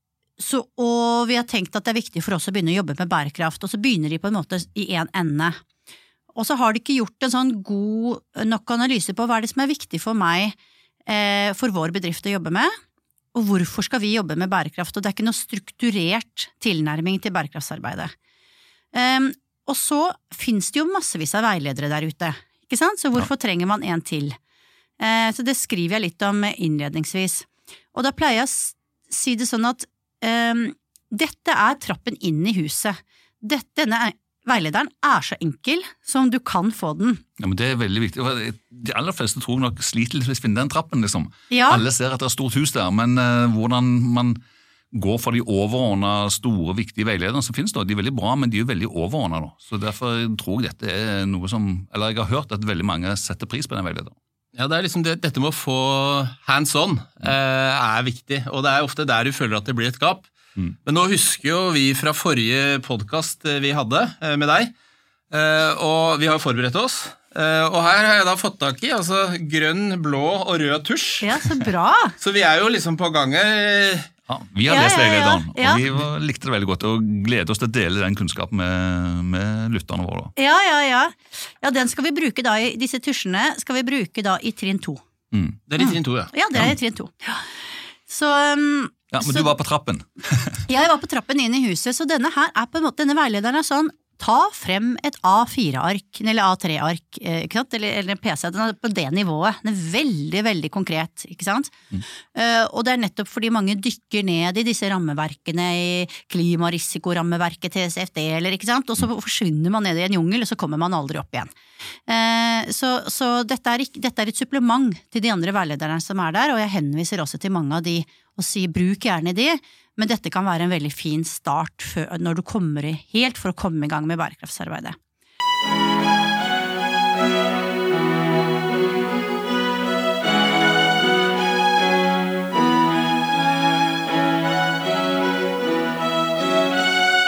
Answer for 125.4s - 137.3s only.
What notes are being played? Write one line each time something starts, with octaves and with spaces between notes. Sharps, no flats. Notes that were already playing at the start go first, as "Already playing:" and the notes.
Already playing: B5
E3 G#3 C#4
G#5
F#3 B3 F#5
G#5
F#3 B3 E5
F#4
E3 B3
F#4
F#3 B3
G#4
F#3 B3 B4
E5
E3 G#3 C#4 F#5
F#3 B3
G#5
F#3 C#4
E3 B3 B5
G#5
C#4
E3
E3 C#4
F#5
F#3 C#4 E5
B4
E3 B3 B4
E5
F#3 C#4 E5
F#5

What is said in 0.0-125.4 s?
så, og vi har tenkt at det er viktig for oss å begynne å jobbe med bærekraft, og så begynner de på en måte i én ende. Og så har de ikke gjort en sånn god nok analyse på hva er det som er viktig for meg, eh, for vår bedrift å jobbe med, og hvorfor skal vi jobbe med bærekraft, og det er ikke noe strukturert tilnærming til bærekraftsarbeidet. Um, og så finnes det jo massevis av veiledere der ute, ikke sant, så hvorfor trenger man en til? Uh, så det skriver jeg litt om innledningsvis. Og da pleier jeg å si det sånn at dette er trappen inn i huset. Dette, denne er- veilederen er så enkel som du kan få den. Ja, men Det er veldig viktig. De aller fleste tror nok sliter litt med å finne den trappen. liksom. Ja. Alle ser at det er stort hus der, men uh, hvordan man går for de overordna, store, viktige veilederne som finnes, da, de er veldig bra, men de er jo veldig overordna. Så derfor tror jeg dette er noe som Eller jeg har hørt at veldig mange setter pris på den veilederen. Ja, det er liksom det, Dette med å få hands on eh, er viktig, og det er ofte der du føler at det blir et gap. Men nå husker jo vi fra forrige podkast vi hadde eh, med deg, eh, og vi har forberedt oss. Eh, og her har jeg da fått tak i altså grønn, blå og rød tusj. Ja, så bra! Så vi er jo liksom på gang her. Ja, Vi har Ja, lest ja, ja, veilederen, ja. og vi var- likte det veldig godt. Og gleder oss til å dele den kunnskapen med, med lytterne våre. Ja, ja, ja. Ja, den skal vi bruke da i Disse tusjene skal vi bruke da i trinn to. Mm. Det er i trinn to, ja. Ja, det er i trinn to. Så um, Ja, Men Så- du var på trappen. jeg var på trappen inn i huset, så denne her er på en måte Denne veilederen er sånn Ta frem et A4-ark, eller A3-ark, eh? Eller, eller en PC. Den er på det nivået. Den er veldig, veldig konkret, ikke sant? Eh, og det er nettopp fordi mange dykker ned i disse rammeverkene, i klimarisikorammeverket til CFD, eller ikke sant? Og så forsvinner man ned i en jungel, og så kommer man aldri opp igjen. Uh, så så dette, er dette er et supplement til de andre veilederne som er der, og jeg henviser også til mange av de og sier bruk gjerne de, men dette kan være en veldig fin start før, når du kommer i, helt for å komme i gang med bærekraftsarbeidet.